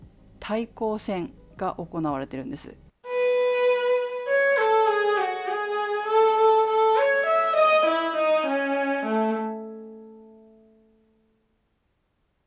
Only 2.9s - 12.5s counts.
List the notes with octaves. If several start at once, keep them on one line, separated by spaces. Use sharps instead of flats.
B4
C#5
A4
G#4
F#4
G#4
A4
A4
A4
C#5
E5
D#5
E4
D#4
C#4
A3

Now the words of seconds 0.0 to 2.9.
対抗戦が行われてるんです。